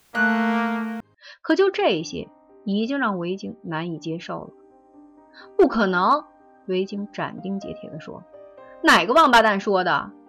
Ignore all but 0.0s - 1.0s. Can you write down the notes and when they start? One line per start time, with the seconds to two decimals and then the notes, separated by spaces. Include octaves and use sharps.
0.15 A3 A#3 F#6